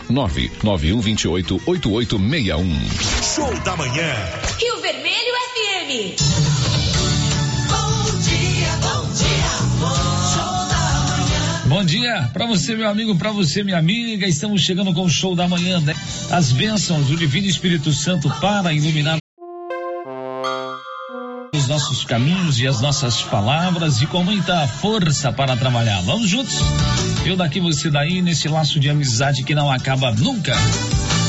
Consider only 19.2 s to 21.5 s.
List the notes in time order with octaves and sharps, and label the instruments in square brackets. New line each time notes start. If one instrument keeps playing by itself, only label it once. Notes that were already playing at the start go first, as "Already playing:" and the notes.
[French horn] F4
[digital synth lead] C5
[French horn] C3
[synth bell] D6 D#6 F6
[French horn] B3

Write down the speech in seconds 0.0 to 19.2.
99128 8861. Show da manhã. Rio Vermelho FM. Dia para você, meu amigo, para você, minha amiga. Estamos chegando com o show da manhã, né? As bênçãos do Divino Espírito Santo para iluminar